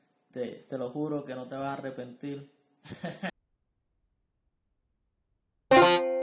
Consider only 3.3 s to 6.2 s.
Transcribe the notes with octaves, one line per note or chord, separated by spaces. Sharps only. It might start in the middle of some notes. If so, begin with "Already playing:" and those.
C4
F4
F3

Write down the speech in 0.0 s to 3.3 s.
Te, te lo juro que no te vas a arrepentir.